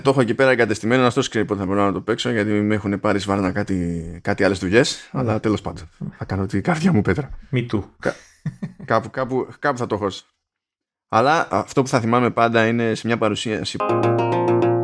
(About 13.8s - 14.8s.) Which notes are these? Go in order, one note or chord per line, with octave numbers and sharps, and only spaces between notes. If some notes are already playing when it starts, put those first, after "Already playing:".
Already playing: G#3 C4
A#2
A#2
A#3
F3
A#2
A#2